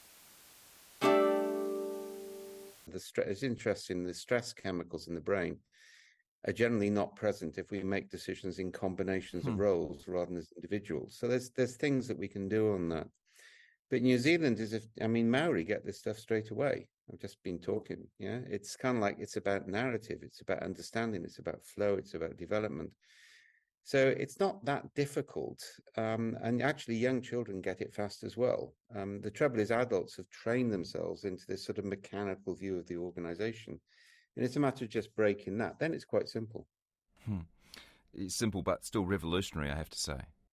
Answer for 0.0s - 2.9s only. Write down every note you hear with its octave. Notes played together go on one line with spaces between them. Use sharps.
G3 A3 D4 G4 D5 E5